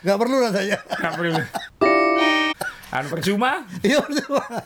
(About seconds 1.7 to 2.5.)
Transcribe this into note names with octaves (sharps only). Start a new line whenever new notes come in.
D4 E4 F4 G4 D6 A#6 C#7
D#4 G5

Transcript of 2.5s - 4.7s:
Anu percuma. Iya percuma.